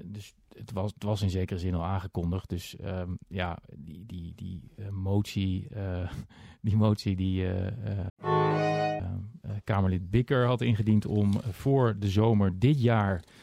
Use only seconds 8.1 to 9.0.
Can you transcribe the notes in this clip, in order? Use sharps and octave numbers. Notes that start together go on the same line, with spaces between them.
G#2 D#3 G#3 F#4 A4
D#5 F#5